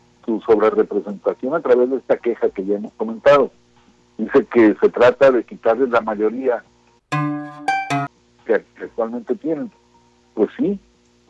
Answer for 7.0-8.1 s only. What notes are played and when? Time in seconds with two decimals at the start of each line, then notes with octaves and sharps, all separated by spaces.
7.12 D3
7.68 G5
7.90 C#3